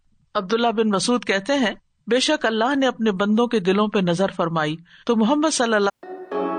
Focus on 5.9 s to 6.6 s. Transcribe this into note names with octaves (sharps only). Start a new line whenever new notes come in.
F#4
F#3 C#4 E4 G#4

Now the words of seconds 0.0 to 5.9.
عبداللہ بن مسعد کہتے ہیں، بے شک اللہ نے اپنے بندوں کے دلوں پہ نظر فرمائی، تو محمد صلی اللہ